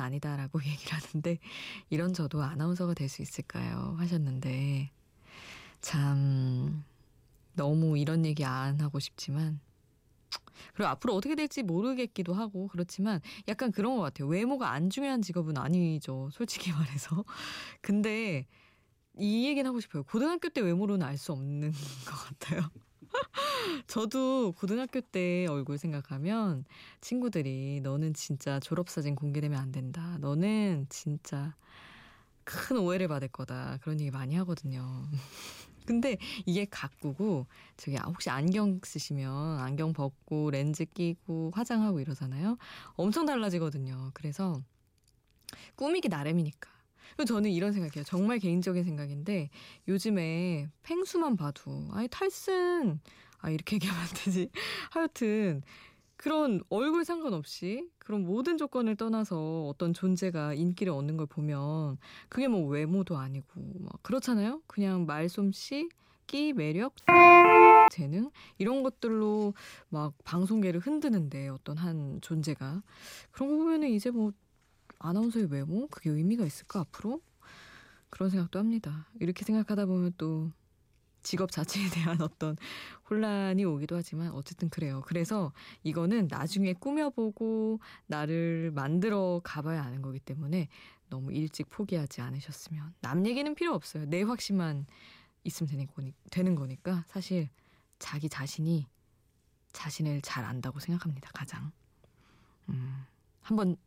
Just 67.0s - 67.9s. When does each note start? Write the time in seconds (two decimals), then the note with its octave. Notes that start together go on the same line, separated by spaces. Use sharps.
67.09 F4
67.44 A4